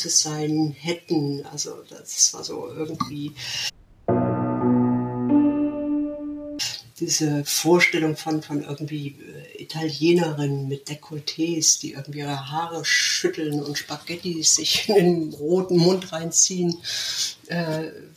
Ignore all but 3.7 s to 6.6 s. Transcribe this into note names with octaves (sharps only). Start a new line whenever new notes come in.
B1
B2
D4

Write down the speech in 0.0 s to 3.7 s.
zu sein hätten. Also das war so irgendwie